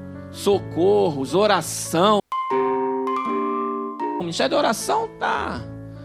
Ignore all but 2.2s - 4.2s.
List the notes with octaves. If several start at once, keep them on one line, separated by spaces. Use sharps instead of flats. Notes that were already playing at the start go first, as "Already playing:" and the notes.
C6
C4 G4 A#5
C6
D6
A#3 D4 G4 C6
D4 F4 G#4 A#5